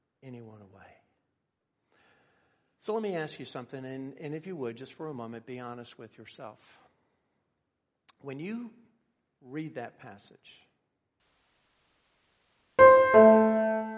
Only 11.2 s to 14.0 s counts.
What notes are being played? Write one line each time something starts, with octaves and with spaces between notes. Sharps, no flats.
C5
A3